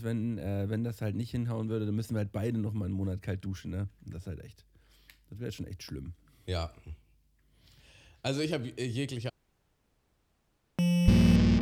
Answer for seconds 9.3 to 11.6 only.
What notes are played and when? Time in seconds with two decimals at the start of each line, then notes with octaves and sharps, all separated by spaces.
10.79 F3
11.08 A#1 G2 A#2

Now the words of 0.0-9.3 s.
wenn, äh, wenn das halt nicht hinhauen würde, dann müssen wir halt beide noch mal einen Monat kalt duschen, ne? Und Das ist halt echt, das wäre schon echt schlimm. Ja. Also ich habe jegliche